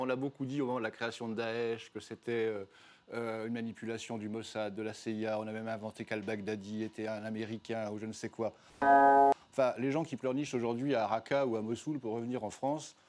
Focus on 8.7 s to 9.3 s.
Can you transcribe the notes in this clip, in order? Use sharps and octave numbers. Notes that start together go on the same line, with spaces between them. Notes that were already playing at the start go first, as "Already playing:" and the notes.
C#3